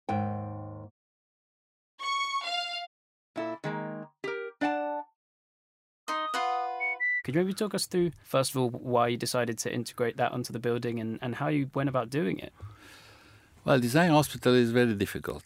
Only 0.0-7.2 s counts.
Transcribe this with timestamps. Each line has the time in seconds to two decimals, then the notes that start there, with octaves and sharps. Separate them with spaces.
0.09 D#2 G#2 G5
2.02 C#6
2.44 F5
3.36 A#2 E4 A4
3.64 D#3 G#3 A#3
4.24 G4 A#4
4.61 D4 D5 F#5 G5 A5
6.08 D#4 C6 D#6
6.34 F4 B4 F#5
6.81 C#7
7.00 B6